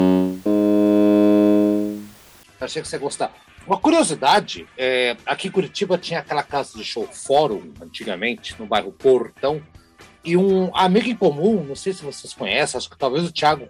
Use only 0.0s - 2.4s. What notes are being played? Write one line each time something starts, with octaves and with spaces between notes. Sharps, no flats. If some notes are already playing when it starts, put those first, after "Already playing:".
Already playing: F#2
G#2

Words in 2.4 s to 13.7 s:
Achei que você ia gostar. Uma curiosidade, é, aqui em Curitiba tinha aquela casa de show Fórum, antigamente, no bairro Portão, e um amigo em comum, não sei se vocês conhecem, acho que talvez o Thiago